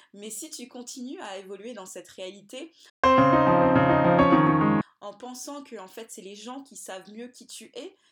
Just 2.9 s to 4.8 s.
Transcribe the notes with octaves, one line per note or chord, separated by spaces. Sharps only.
C4 C5
C#3
D#4
F3
C4
C#3
D#4
F3
C#4 C#5
D#3
D#3
G#3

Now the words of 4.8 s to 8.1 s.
en pensant que en fait c'est les gens qui savent mieux qui tu es,